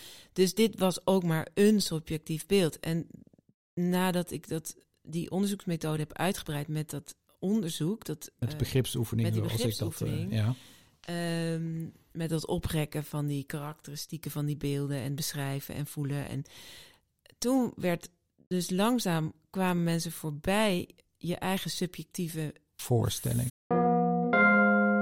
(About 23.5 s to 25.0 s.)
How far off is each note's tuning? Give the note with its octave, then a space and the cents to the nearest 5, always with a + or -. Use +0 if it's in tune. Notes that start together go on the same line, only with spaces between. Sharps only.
F3 +5 B3 -45
G#3 -10 C5 +0 F5 +0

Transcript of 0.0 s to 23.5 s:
dus dit was ook maar een subjectief beeld. En nadat ik dat, die onderzoeksmethode heb uitgebreid met dat onderzoek, dat, Met de eh, begripsoefeningen, met die zoals ik dat. begripsoefening. ja. Ehm, met dat oprekken van die karakteristieken van die beelden en beschrijven en voelen. En toen werd dus langzaam kwamen mensen voorbij je eigen subjectieve Voorstelling.